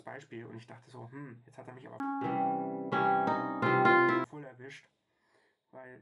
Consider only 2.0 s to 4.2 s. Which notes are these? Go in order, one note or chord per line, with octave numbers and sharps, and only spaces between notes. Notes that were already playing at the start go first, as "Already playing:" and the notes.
Already playing: C#4
C3 E3 G3
C3 E3 G3 C#4
D#4
C3 E3 G3 F4
F4
E4